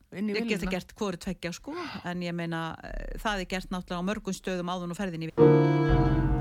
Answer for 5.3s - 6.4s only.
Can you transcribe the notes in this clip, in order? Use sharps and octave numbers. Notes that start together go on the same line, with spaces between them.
D3 F3 A#3 E4
F#1 C2 G#2